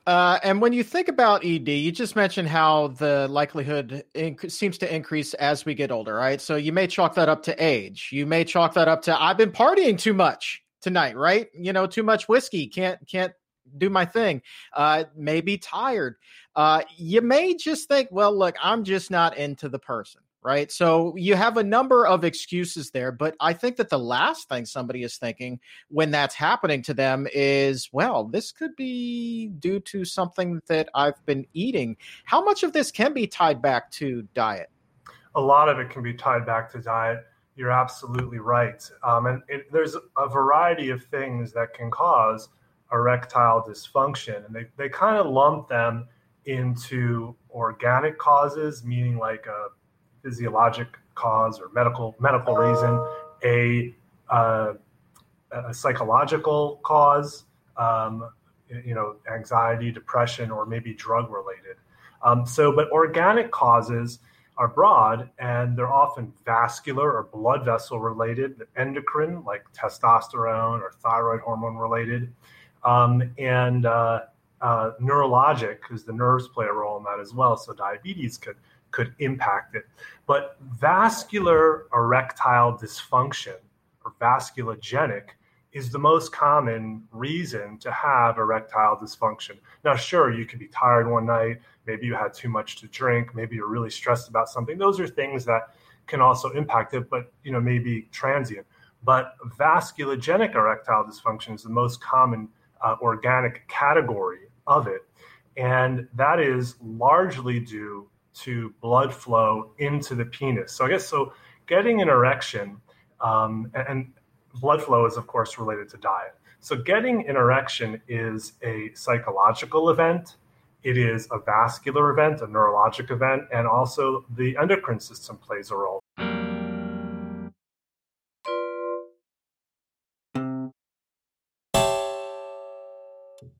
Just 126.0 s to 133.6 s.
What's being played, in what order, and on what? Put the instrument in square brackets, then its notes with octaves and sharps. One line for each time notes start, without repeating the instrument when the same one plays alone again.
[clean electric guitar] F2 F#3 G3 A3 A#3
[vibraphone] F4 B4 D5 C6
[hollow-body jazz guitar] C3
[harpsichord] G4 C#5 E5 A5 B5 C6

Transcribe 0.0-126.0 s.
Uh, and when you think about ED, you just mentioned how the likelihood inc- seems to increase as we get older, right? So you may chalk that up to age. You may chalk that up to I've been partying too much tonight, right? You know, too much whiskey. Can't can't do my thing. Uh, maybe tired. Uh, you may just think, well, look, I'm just not into the person right? So you have a number of excuses there, but I think that the last thing somebody is thinking when that's happening to them is, well, this could be due to something that I've been eating. How much of this can be tied back to diet? A lot of it can be tied back to diet. You're absolutely right. Um, and it, there's a variety of things that can cause erectile dysfunction, and they, they kind of lump them into organic causes, meaning like a physiologic cause or medical medical reason, a, uh, a psychological cause, um, you know, anxiety, depression, or maybe drug related. Um, so, but organic causes are broad and they're often vascular or blood vessel related, endocrine like testosterone or thyroid hormone related, um, and uh, uh, neurologic because the nerves play a role in that as well. So diabetes could could impact it. But vascular erectile dysfunction or vasculogenic is the most common reason to have erectile dysfunction. Now, sure, you could be tired one night, maybe you had too much to drink, maybe you're really stressed about something. Those are things that can also impact it, but you know, maybe transient. But vasculogenic erectile dysfunction is the most common uh, organic category of it. And that is largely due to blood flow into the penis. So I guess so getting an erection um, and, and blood flow is of course related to diet. So getting an erection is a psychological event. It is a vascular event, a neurologic event, and also the endocrine system plays a role.